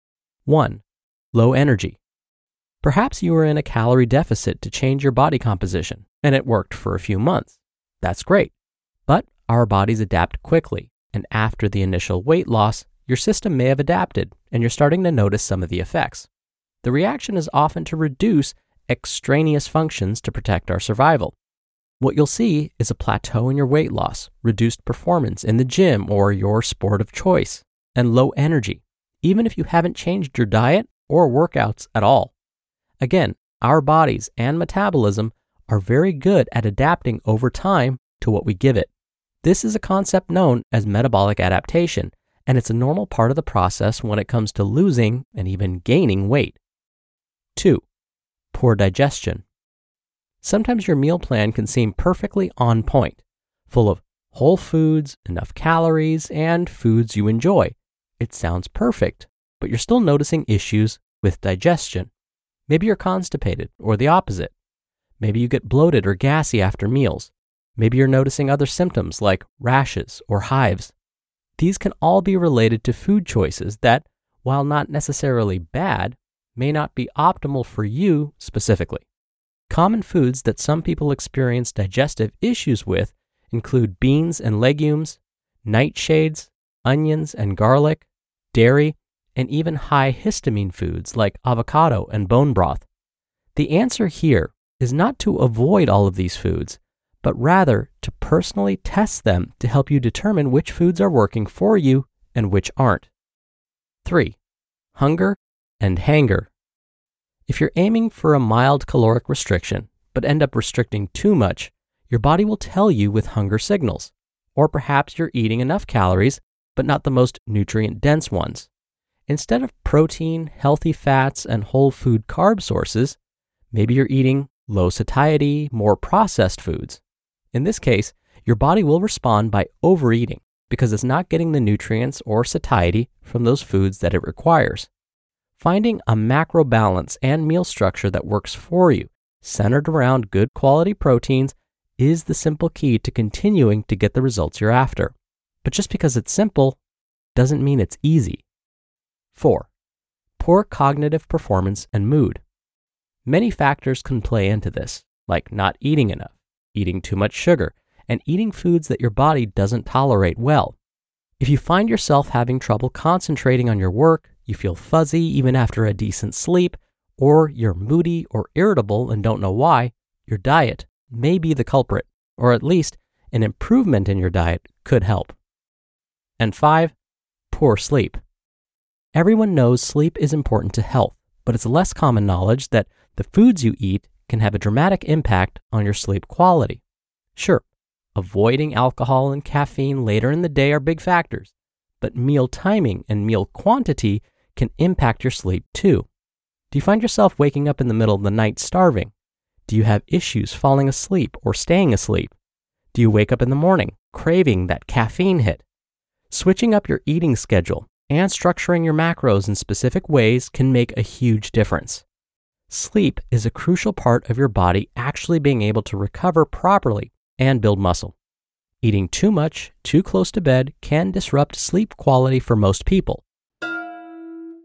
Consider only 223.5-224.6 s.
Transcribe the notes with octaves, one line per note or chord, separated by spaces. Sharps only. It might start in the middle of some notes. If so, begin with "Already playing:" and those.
E4 F5